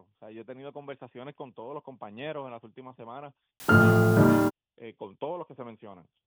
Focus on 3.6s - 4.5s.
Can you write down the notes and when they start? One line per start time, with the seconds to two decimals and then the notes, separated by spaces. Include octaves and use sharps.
3.68 A1 A2 F3 F6
4.16 D#2 D#3 G3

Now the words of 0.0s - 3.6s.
O sea, yo he tenido conversaciones con todos los compañeros en las últimas semanas,